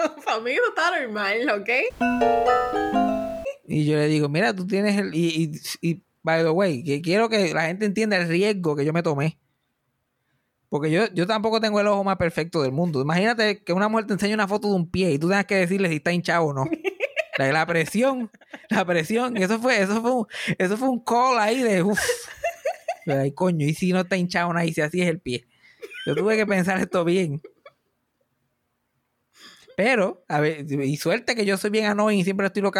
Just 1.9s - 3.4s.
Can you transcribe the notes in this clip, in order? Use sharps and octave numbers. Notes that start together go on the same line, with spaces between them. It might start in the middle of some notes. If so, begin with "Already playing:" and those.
B3 F5 F#6 E7
A4 A#4 D5 F5 G#5
B4 F#5 D#6 E6 A6
D#4 G#4 G5 G#6
G#3 C4 F5
E5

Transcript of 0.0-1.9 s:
para mí no está normal, ¿ok?